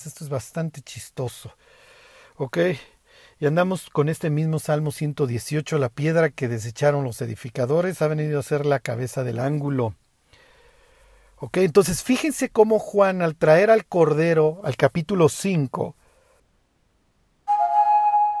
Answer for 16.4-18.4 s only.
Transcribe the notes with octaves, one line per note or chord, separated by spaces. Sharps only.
G#5
F5
G#5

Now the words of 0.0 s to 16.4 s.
Esto es bastante chistoso. ¿Ok? Y andamos con este mismo Salmo 118, la piedra que desecharon los edificadores ha venido a ser la cabeza del ángulo. ¿Ok? Entonces fíjense cómo Juan al traer al Cordero al capítulo 5,